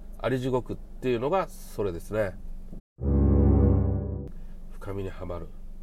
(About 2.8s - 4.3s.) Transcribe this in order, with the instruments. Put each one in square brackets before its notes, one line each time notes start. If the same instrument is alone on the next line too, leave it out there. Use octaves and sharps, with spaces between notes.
[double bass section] C#2 G2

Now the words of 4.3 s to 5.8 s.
深みにはまる。